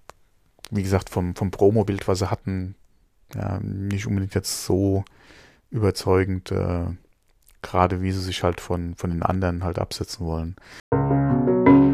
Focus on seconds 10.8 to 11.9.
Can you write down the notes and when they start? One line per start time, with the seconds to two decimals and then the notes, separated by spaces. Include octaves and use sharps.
10.92 C#2
11.10 C#3
11.30 B2
11.47 F#3
11.66 C#2 C#4